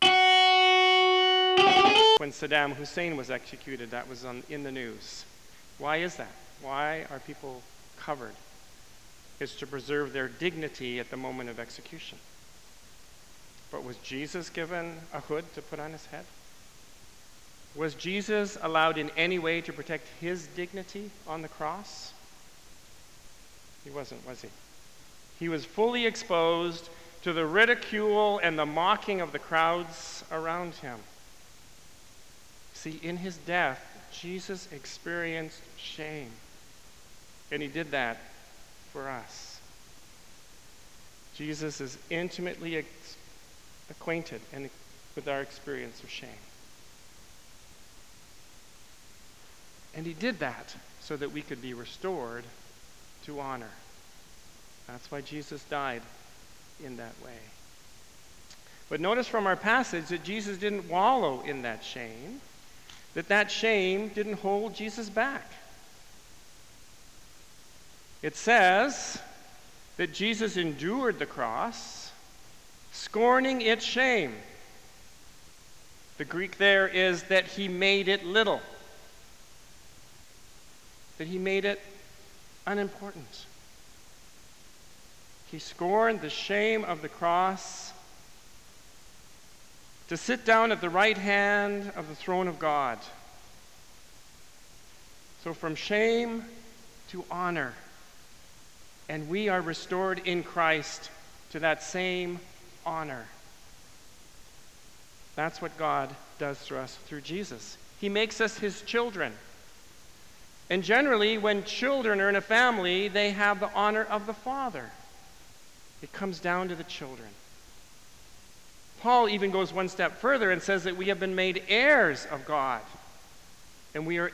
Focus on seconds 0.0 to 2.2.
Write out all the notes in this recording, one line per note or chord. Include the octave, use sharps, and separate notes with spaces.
F#4
G4
F#4
G4
G#4
A4